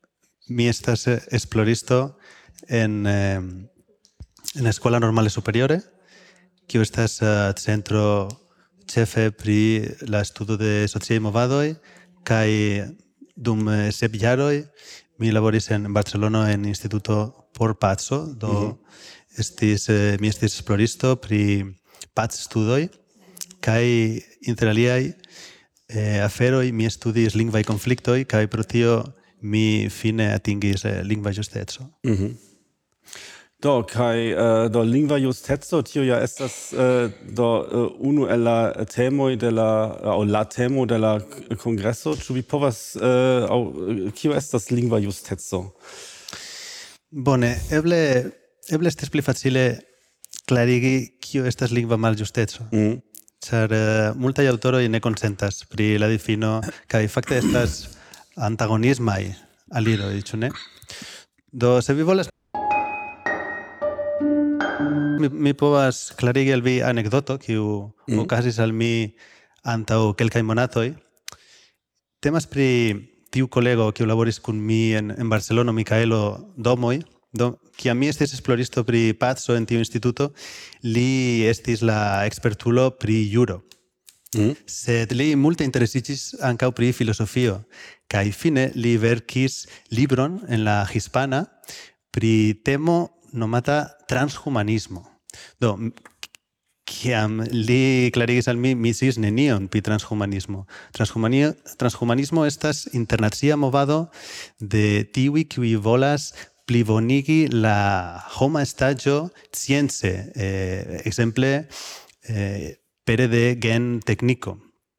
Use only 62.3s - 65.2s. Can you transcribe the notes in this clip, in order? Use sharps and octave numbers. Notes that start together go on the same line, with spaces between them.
G#5
D#7
A#6
D5
D4
G6
D3